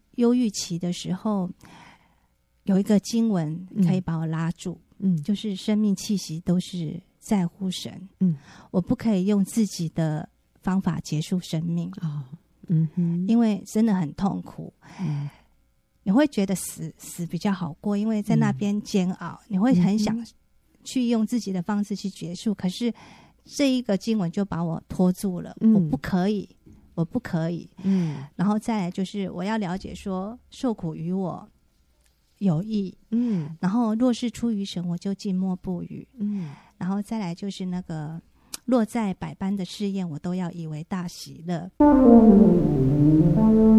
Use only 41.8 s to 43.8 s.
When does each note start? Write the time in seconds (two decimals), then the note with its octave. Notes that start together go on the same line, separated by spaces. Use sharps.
41.80 D4
41.92 C4
42.05 A#3
42.18 A3
42.29 G3
42.45 F3
42.60 D3
42.76 C3
42.91 D3
43.06 D#3
43.21 F3
43.37 A3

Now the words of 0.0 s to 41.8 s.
忧郁期的时候，有一个经文可以把我拉住，嗯，就是生命气息都是在乎神，嗯，我不可以用自己的方法结束生命哦，嗯哼，因为真的很痛苦，嗯。你会觉得死死比较好过，因为在那边煎熬，嗯、你会很想去用自己的方式去结束。嗯、可是这一个经文就把我拖住了，嗯、我不可以，我不可以。嗯，然后再来就是我要了解说，受苦于我有益。嗯，然后若是出于神，我就静默不语。嗯，然后再来就是那个落在百般的试验，我都要以为大喜乐。